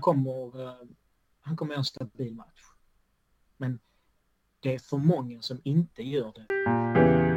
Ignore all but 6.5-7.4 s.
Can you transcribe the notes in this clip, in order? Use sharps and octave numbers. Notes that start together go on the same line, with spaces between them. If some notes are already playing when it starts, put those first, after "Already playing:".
Already playing: G4
A#2
E2 C#3 E3 G4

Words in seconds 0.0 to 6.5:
kommer uh, han kommer göra en stabil match. Men det är för många som inte gör det